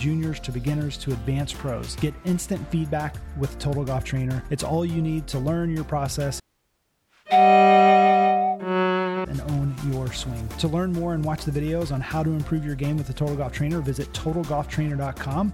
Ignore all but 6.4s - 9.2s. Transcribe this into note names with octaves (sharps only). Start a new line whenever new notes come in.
G3 D#5 F#5
F#3